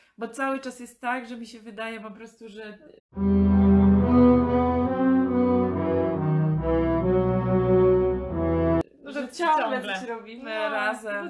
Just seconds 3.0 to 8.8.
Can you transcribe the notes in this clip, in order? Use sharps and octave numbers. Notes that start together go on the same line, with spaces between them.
E2 C3 G3
B3
B3
F#2 C4
B3
E3
D#3
C2 B2 E3
F#3
E2 C3 E3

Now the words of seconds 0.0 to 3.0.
Bo cały czas jest tak, że mi się wydaje po prostu, że,